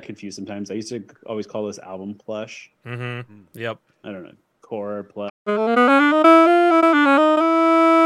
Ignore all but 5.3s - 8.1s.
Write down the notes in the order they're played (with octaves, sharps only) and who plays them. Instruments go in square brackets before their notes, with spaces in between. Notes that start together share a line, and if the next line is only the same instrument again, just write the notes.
[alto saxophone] G#3
A3
A#3
B3
C#4
D4
D#4
E4
F4
E4
E4
D4
C#4
D#4
D#4
E4